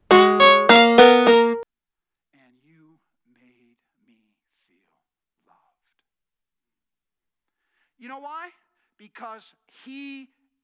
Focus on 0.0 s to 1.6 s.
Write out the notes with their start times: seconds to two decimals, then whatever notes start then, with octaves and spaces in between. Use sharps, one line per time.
0.11 G#3 F#4
0.40 C#5
0.69 A#3 F5
0.98 B3 A#4
1.26 A#3 A#4